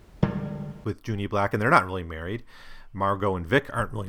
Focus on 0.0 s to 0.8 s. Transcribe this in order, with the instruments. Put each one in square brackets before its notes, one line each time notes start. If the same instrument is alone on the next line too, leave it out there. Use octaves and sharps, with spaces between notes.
[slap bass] D3 G3 G#3